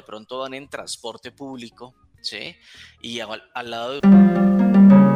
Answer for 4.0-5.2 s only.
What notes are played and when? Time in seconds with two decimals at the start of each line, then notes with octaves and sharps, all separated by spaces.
4.03 G3
4.12 F3
4.35 G3
4.59 A#3
4.74 G3
4.90 C#3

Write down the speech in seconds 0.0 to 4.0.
pronto van en transporte público ¿sí? Y al, lado de